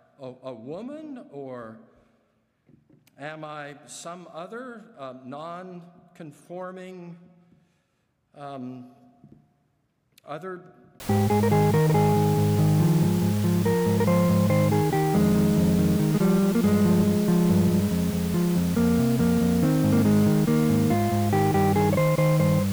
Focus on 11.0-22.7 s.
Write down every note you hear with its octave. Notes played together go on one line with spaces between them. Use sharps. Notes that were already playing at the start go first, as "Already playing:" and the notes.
G#2 G4
G#2 G#4
A#4
D#3 G#4
D#3 A#4
A#4
G#2 G#4
D#3
G#2
D#3
F3
G#2
G#2
F3
F3 A#4
G#2
A#4
F3 C5
G#2
D#3 C5
D#3 G#4
D#3 G4
F2 G#3
D#3
F2
D#3
D#3
G#3
F3 G3
F3
A#3
G2 G#3
F3
F3
F3
G2
G2
F2
F2
F3
F2
F2 A#3
C3
F2 A#3
F2
D#3 C4
G#2
A#3
D#3 G#3
D#3
D#3 A#3
G#2
G#2 F4
G#2
D#3 G4
G2 G4
D#3 G#4
C#5
D#3 C5
D#3 C5
G2 C5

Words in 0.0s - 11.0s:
a, a woman or am I some other um, non conforming um, other